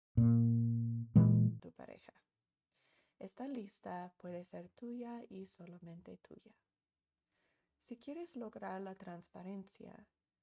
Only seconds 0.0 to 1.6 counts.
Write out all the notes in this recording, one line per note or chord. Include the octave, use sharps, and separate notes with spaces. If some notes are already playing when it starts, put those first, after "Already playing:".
A#2
A#2 E3 G#3